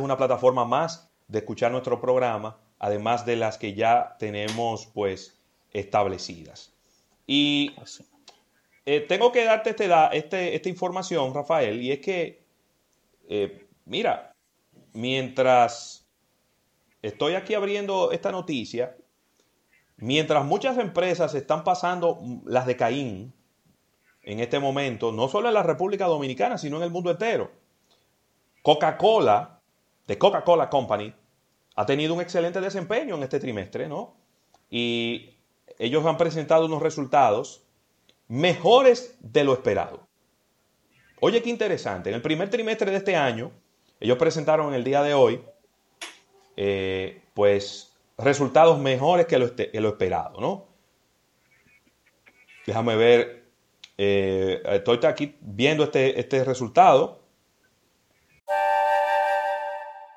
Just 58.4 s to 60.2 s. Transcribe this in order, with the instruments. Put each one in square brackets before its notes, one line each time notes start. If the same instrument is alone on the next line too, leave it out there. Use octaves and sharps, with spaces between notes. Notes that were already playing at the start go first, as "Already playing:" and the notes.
[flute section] D5 G5 A5 A#5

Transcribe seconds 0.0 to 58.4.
una plataforma más de escuchar nuestro programa, además de las que ya tenemos pues establecidas. Y eh, tengo que darte este, este, esta información, Rafael, y es que, eh, mira, mientras estoy aquí abriendo esta noticia, mientras muchas empresas están pasando las de Caín en este momento, no solo en la República Dominicana, sino en el mundo entero. Coca-Cola, de Coca-Cola Company, ha tenido un excelente desempeño en este trimestre, ¿no? Y ellos han presentado unos resultados mejores de lo esperado. Oye, qué interesante. En el primer trimestre de este año, ellos presentaron el día de hoy, eh, pues, resultados mejores que lo, este, lo, esperado, ¿no? Déjame ver, eh, estoy aquí viendo este, este resultado.